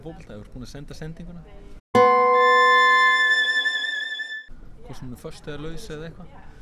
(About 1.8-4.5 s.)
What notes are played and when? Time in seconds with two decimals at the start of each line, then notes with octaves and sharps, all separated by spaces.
1.95 B3 C6
2.38 A6